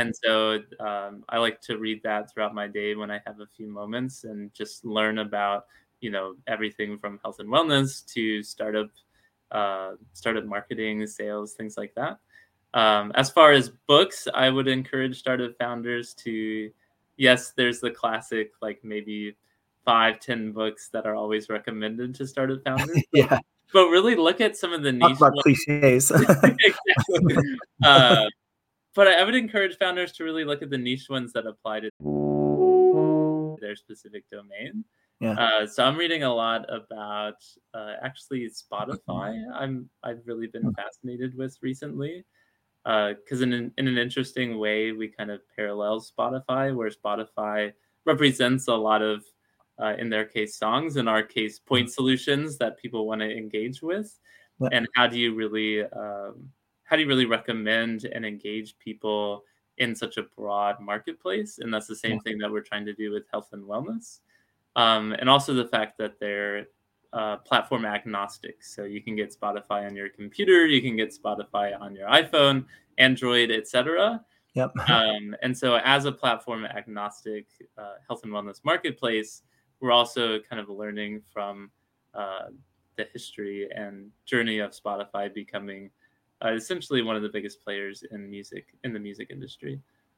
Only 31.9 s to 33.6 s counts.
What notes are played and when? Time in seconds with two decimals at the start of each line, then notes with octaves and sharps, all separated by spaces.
32.02 D2
32.57 F#4
32.93 D#3